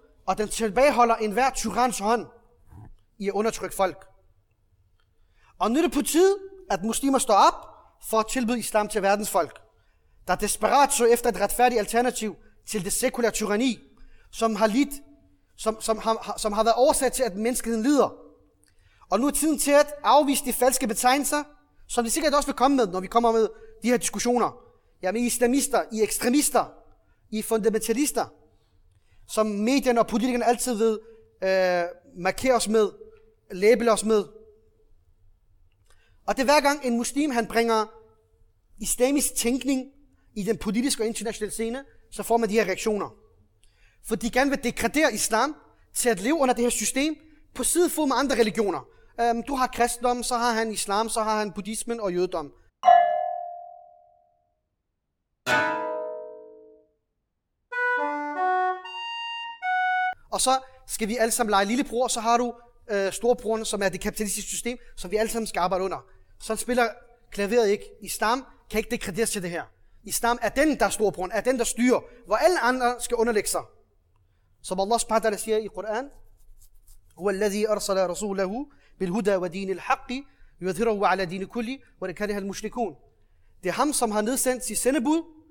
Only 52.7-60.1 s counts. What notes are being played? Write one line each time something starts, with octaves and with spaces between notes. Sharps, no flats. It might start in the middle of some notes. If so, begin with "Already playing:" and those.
D#5 F5 F#5 C6
D#4 E4 A4 B4 E5 F5
B4
D4
F#4
A#5
F#5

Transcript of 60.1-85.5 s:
Og så skal vi alle sammen lege lillebror, så har du øh, storebroren, som er det kapitalistiske system, som vi alle sammen skal arbejde under Så spiller klaveret ikke. Islam kan ikke degraderes til det her. Islam er den, der er storebroren, er den, der styrer, hvor alle andre skal underlægge sig. Som Allah subhanahu wa siger i Koran, هو الذي أرسل رسوله بالهدى ودين الحق يظهره على دين كل ولكره المشركون. Det er ham, som har nedsendt sit sendebud